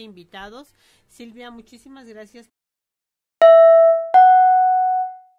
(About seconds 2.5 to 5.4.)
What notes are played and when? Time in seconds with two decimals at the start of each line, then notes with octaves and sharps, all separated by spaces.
3.42 E5
4.14 F#5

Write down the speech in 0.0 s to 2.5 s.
invitados. Silvia, muchísimas gracias